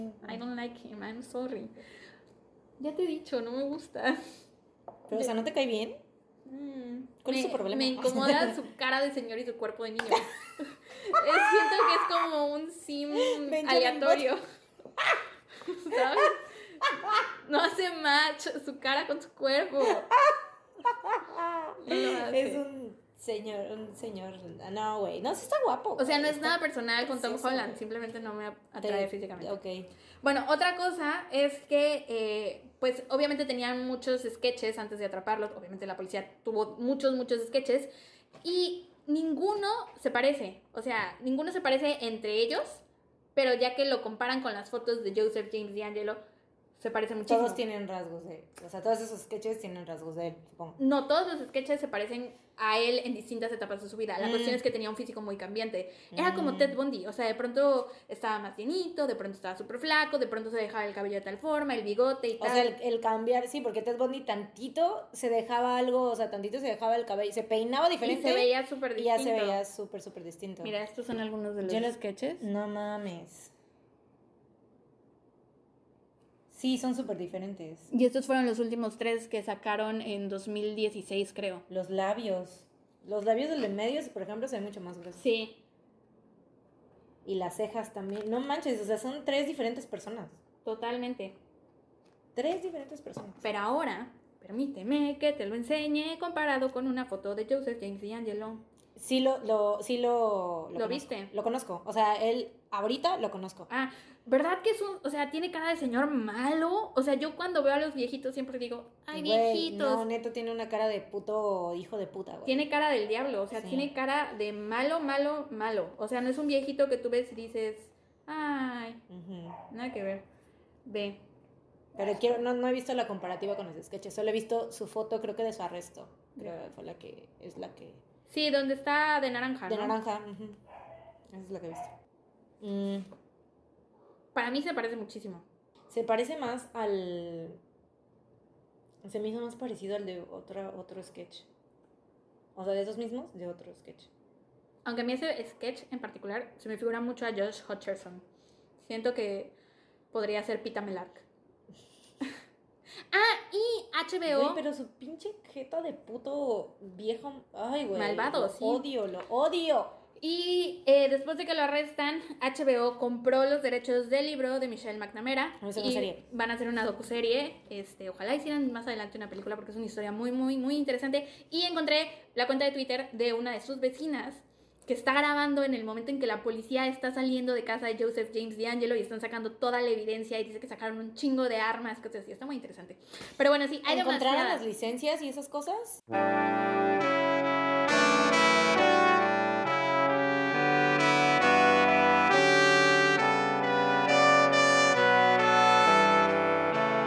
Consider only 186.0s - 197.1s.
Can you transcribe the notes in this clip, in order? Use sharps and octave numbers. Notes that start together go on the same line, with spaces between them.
A2 G3 D4
G4
C#3 F#3 C#4 E4
E4
F#2 E3 A3 C#4 D4
E4
A2 G3 D4 F#4
D4
C#3 F#3 C#4 E4
G4
D3 F#3 B3 D4
E4
G2 E3 B3 D4 F#4
E4
D3 F#3 C#4 G4
C#3 G3 B3 D4 A4
B4
C#3 F#3 B3 D5
D5
B2 F#3 B3 D4 B4
A4
G2 E3 G3 C#4
A4
C#3 E3 A3 C#4 A4